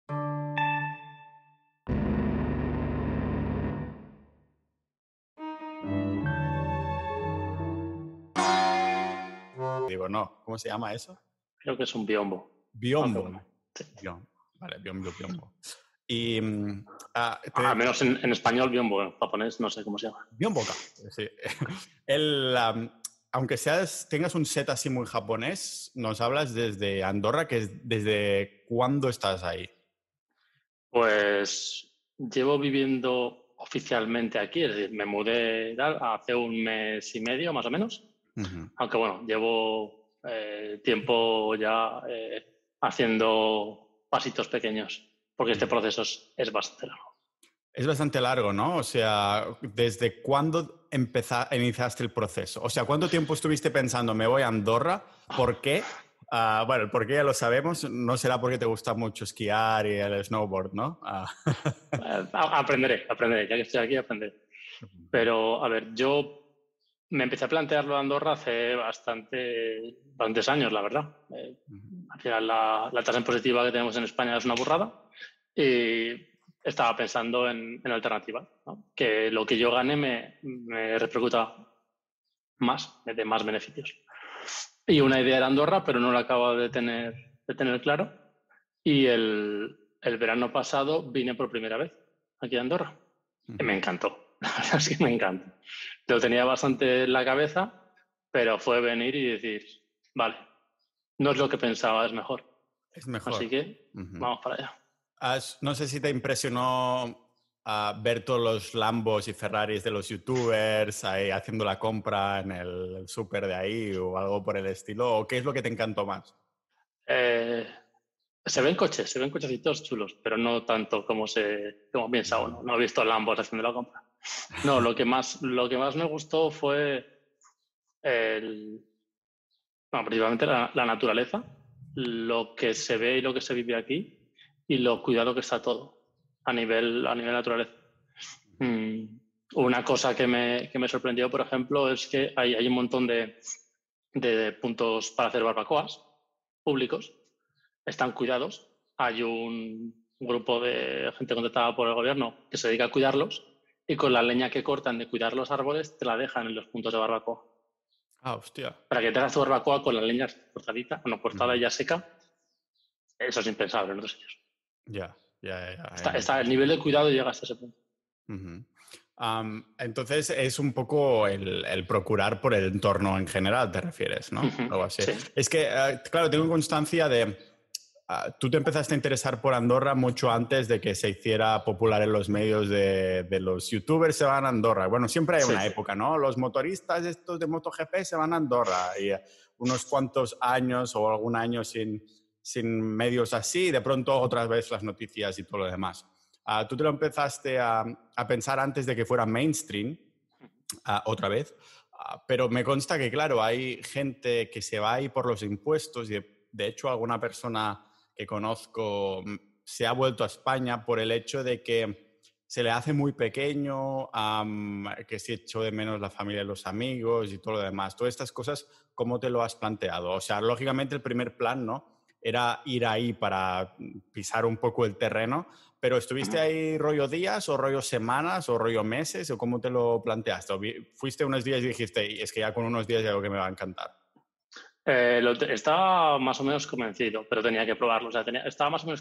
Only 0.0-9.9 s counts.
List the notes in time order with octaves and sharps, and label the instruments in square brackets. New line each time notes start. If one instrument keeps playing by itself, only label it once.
[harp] D3
[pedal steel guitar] A5
[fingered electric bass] G#1 D2 G#2 B2
[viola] D#4
[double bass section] G2 [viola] E3 E5 [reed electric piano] G#3 D4
[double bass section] E2 G3 [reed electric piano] D3 G6 [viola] C#5 A5
[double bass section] F#2 D#3 [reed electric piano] G#4
[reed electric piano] E4
[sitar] F#2 F4
[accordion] C3